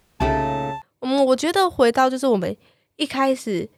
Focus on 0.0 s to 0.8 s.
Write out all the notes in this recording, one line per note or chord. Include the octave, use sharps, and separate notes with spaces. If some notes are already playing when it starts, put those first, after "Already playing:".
C2 A#2 C#3 A3 D#4 G4 A5